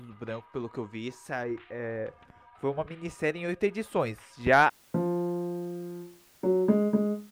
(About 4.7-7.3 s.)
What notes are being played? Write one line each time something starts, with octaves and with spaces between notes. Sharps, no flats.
F3
F#3
G#3
G#3